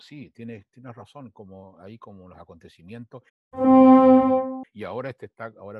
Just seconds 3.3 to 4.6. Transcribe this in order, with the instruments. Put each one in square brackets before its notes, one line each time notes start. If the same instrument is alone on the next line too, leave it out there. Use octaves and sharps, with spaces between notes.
[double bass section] C4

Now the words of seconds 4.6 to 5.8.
Y ahora este está, ahora